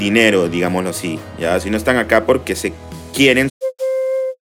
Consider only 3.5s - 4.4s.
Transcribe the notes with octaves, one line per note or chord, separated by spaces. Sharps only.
C5
C5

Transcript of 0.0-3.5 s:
dinero, digámoslo así, ¿ya? sino están acá porque se quieren